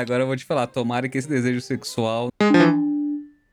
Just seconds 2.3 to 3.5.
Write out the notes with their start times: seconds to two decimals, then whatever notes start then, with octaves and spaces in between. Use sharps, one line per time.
2.40 G#3
2.50 F3 D4
2.60 E3